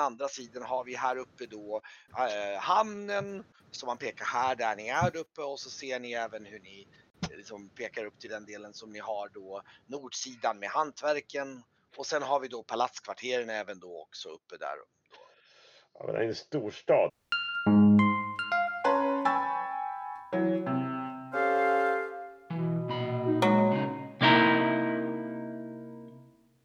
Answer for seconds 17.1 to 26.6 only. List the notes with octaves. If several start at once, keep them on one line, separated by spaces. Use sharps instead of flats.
F6
G#2
C6
F6
F5
C#4 B4 C#5 A5 A#5 C6
G5 G#5 B5 C#6 E6 A6
E3 F#3
C3
C#4 G4 A4 C5 F5
B2 E3
A#2 B5
D#4
F#3 G#3
C#3 D#4
C3 A#3 D#4 E4 A#4